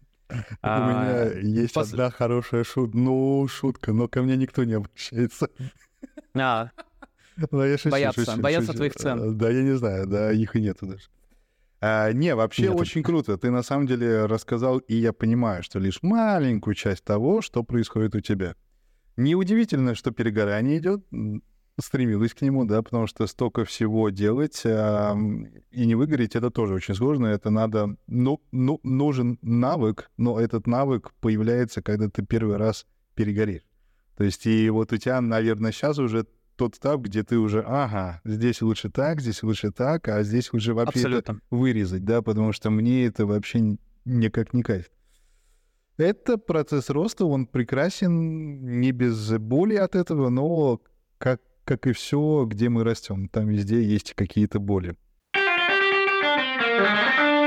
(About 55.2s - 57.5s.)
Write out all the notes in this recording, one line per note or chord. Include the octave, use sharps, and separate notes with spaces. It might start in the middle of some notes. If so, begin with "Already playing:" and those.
G4
F4
F4
G4
G4
G4
G4
D4
C4
A#3
G3
G#3
G#3
A#3
C4
D4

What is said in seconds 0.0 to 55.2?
У меня а, есть одна хорошая шутка, ну, шутка, но ко мне никто не обращается. А, ну, я шучу, боятся, шучу, боятся шучу. твоих цен. Да, я не знаю, да, их и нету даже. А, не, вообще Нет, очень круто. Ты на самом деле рассказал, и я понимаю, что лишь маленькую часть того, что происходит у тебя. Неудивительно, что перегорание идет, стремилась к нему, да, потому что столько всего делать а, и не выгореть, это тоже очень сложно. Это надо, ну, ну, нужен навык, но этот навык появляется, когда ты первый раз перегоришь. То есть и вот у тебя, наверное, сейчас уже тот этап, где ты уже, ага, здесь лучше так, здесь лучше так, а здесь лучше вообще это вырезать, да, потому что мне это вообще никак не кайф. Это процесс роста, он прекрасен, не без боли от этого, но как, как и все, где мы растем, там везде есть какие-то боли.